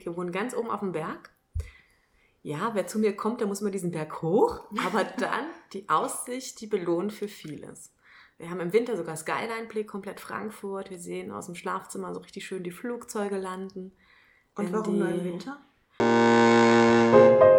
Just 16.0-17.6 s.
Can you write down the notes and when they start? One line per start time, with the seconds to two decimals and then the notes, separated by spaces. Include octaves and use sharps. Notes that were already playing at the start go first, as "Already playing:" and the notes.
Already playing: A#2 D#4 G4
17.13 G#4 C5
17.41 C5 D#5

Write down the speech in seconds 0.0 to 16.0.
Wir wohnen ganz oben auf dem Berg. Ja, wer zu mir kommt, der muss immer diesen Berg hoch. Aber dann die Aussicht, die belohnt für vieles. Wir haben im Winter sogar Skyline-Blick, komplett Frankfurt. Wir sehen aus dem Schlafzimmer so richtig schön die Flugzeuge landen. Und warum nur im die- Winter?